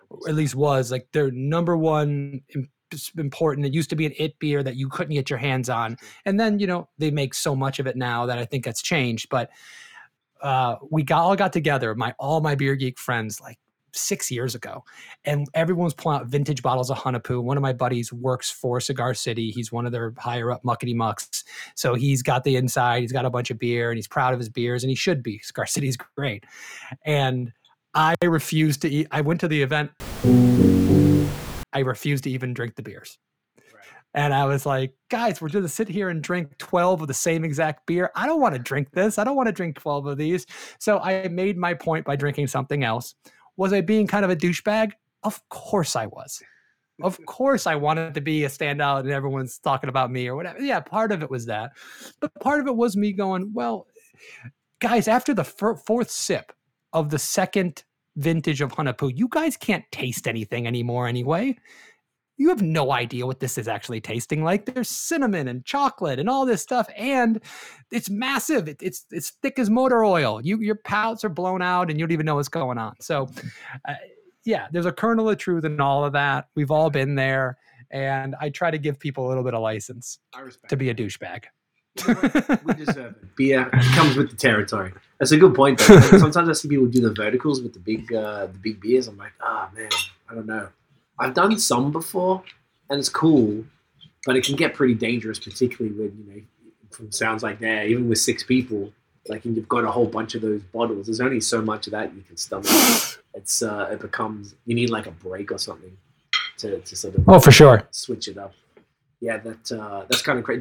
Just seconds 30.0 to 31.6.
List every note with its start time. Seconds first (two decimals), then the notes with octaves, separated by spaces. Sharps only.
30.24 B2 G3 B3
30.56 F#2 D#3 F#3 A#3
30.88 G2 D3 F#3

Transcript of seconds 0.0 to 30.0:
at least was like their number one important. It used to be an it beer that you couldn't get your hands on, and then you know they make so much of it now that I think that's changed. But uh, we got all got together, my all my beer geek friends, like six years ago, and everyone was pulling out vintage bottles of Hunahpu. One of my buddies works for Cigar City. He's one of their higher up muckety mucks, so he's got the inside. He's got a bunch of beer, and he's proud of his beers, and he should be. Cigar City's great, and I refused to eat. I went to the event.